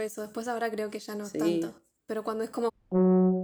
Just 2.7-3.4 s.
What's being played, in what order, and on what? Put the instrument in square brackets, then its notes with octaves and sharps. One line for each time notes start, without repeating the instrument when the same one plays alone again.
[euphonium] F#3